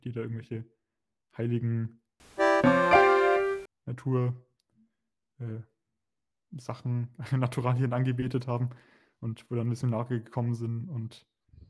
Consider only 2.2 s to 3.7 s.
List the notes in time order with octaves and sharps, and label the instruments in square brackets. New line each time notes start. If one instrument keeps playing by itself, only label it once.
[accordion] E4 G4 D5
[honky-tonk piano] F3 C4 D6 [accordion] F4 C5 [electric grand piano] C#5
[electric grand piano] G4 D7 [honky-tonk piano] D5 F5 G5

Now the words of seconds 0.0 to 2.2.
die da irgendwelche heiligen